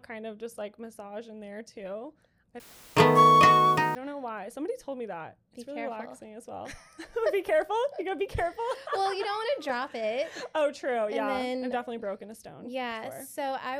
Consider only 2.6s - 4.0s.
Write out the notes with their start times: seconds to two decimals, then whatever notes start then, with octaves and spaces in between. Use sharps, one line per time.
2.97 D#3 A3 B3
3.15 C#6
3.41 F#4 D#5
3.77 D#4